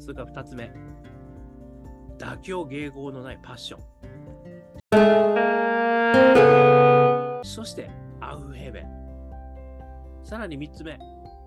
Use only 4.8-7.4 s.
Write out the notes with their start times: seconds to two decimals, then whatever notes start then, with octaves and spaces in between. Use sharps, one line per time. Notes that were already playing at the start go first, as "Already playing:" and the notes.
4.92 G#3 A3 G#4
5.36 A#3
6.14 C4
6.35 C#3 B3 G#4 A4